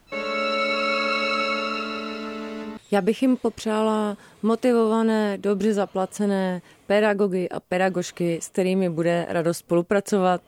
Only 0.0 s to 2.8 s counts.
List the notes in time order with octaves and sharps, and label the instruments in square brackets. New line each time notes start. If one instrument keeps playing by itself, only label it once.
[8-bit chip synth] G#3 A3 D4 [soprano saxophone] C#5 [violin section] E6 F6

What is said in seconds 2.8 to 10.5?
Já bych jim popřála motivované, dobře zaplacené pedagogy a pedagožky, s kterými bude radost spolupracovat